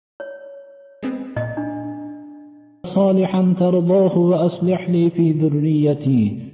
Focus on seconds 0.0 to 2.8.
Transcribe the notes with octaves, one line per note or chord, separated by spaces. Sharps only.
C#5
G#3 B3 C4
A#2 D#5
D4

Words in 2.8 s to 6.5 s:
صالحا ترضاه وأصلح لي في ذريتي.